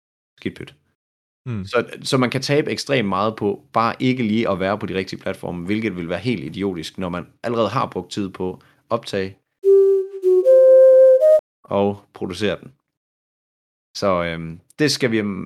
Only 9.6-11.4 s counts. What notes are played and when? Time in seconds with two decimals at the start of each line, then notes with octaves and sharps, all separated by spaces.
9.64 G4
10.24 F#4
10.45 C5
11.21 D#5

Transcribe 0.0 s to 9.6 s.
skidt pyt. Mm. Så, så man kan tabe ekstremt meget på bare ikke lige at være på de rigtige platforme, hvilket vil være helt idiotisk, når man allerede har brugt tid på at optage